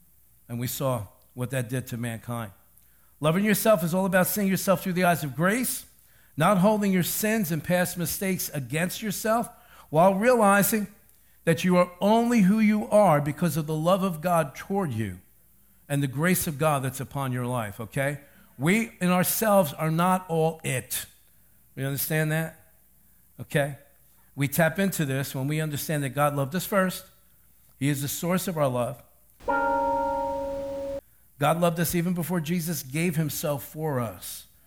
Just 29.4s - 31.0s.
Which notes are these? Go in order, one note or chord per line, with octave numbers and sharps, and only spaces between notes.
C#4 D4 A#4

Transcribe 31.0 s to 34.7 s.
God loved us even before Jesus gave himself for us.